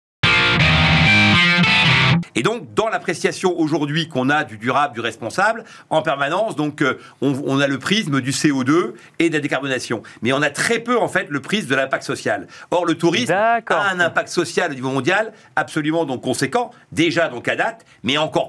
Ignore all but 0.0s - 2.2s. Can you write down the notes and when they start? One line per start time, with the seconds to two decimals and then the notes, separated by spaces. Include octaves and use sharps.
0.24 F3 A#3
0.60 E2 D#3
1.07 G#2 G5
1.33 F3
1.64 B3 A4
1.84 C3 E3